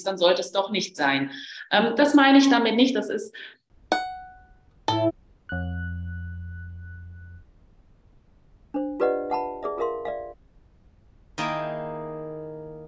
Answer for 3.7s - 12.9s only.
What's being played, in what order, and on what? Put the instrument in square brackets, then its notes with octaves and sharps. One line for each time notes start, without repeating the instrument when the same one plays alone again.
[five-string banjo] F#5
[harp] A2 E4 [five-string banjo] A4
[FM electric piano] F2 F#6
[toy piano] D4 C5
F4 G4 B4 D5 D#5 F#5
E5 F#5 A5 B5
G#4 D5 E5
F4 G#4 A#4 E5 F5 C6
D5 E5 F5
[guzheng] D#3 A#3 D#4 E4 G#4 G5